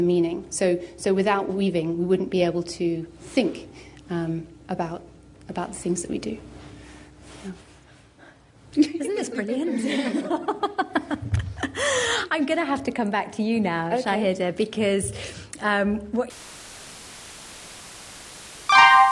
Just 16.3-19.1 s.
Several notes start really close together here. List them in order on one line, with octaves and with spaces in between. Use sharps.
D6 G5 C6 A#5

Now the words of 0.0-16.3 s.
the meaning. So, so without weaving, we wouldn't be able to think um, about, about the things that we do. Yeah. Isn't this brilliant? I'm going to have to come back to you now, okay. Shahidha, because um, what